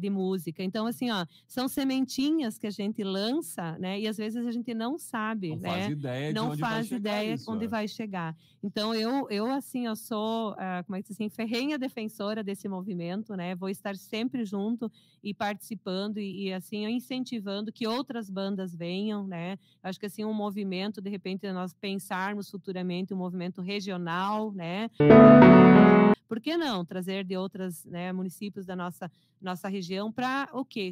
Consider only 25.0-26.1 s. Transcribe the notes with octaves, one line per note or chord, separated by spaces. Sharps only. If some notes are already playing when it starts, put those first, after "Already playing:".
Already playing: D3
A3 B3
F#3
G#3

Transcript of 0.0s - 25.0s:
De música. Então, assim, ó, são sementinhas que a gente lança, né? E às vezes a gente não sabe, não né? Faz ideia não onde faz vai ideia isso, onde é. vai chegar. Então, eu, eu assim, eu sou, uh, como é que diz assim, ferrenha de defensora desse movimento, né? Vou estar sempre junto e participando e, e, assim incentivando que outras bandas venham, né? Acho que assim um movimento, de repente nós pensarmos futuramente um movimento regional, né?